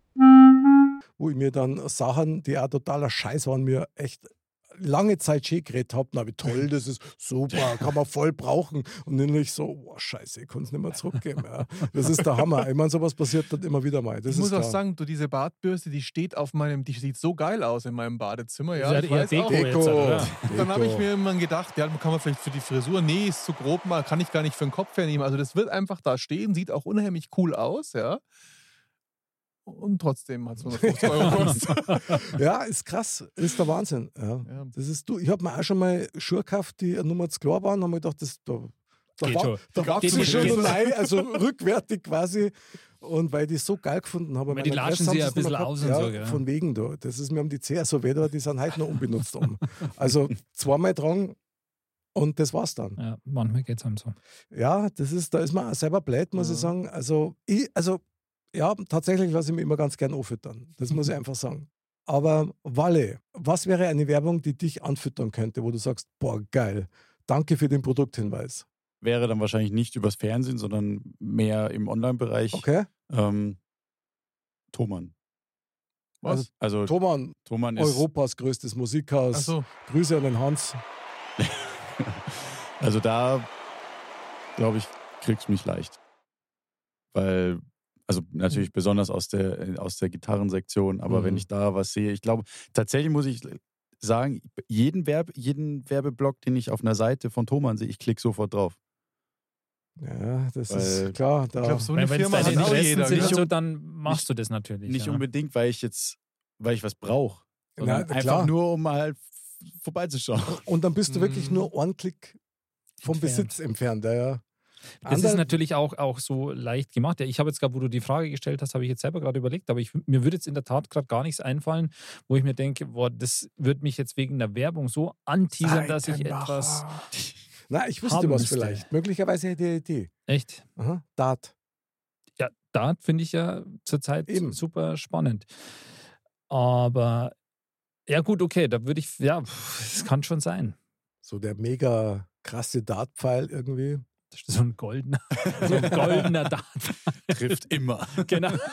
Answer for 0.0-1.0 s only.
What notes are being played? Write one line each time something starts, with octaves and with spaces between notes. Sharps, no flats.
C4
C#4